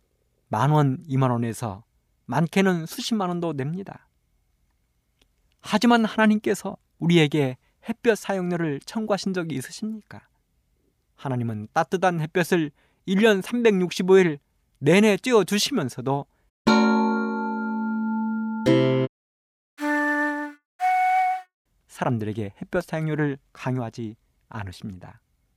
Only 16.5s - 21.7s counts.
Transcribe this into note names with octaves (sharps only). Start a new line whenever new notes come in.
A3 C#4 F#4 A#4 A5 F6
C3 E4
D4
F#5